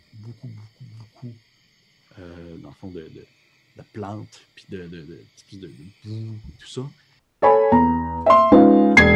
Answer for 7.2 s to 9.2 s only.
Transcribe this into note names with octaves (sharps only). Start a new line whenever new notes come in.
A4 C#5 G#5 B5
E2 A#5
E5 C6
G#3 C#4 D#4 F4 B4 F5
E1 G#6 C7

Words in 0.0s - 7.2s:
beaucoup, beaucoup, beaucoup, euh, dans le fond, de plantes, puis de, de, boue, tout ça.